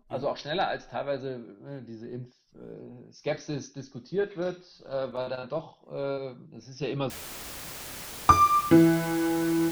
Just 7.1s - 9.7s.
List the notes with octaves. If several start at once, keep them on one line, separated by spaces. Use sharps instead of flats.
D6
E3